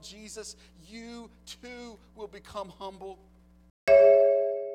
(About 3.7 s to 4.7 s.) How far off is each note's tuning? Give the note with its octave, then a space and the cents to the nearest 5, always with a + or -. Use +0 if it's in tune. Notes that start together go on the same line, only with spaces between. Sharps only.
G#4 -20 C#5 +0 E5 +0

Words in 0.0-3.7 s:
Jesus, you too will become humble.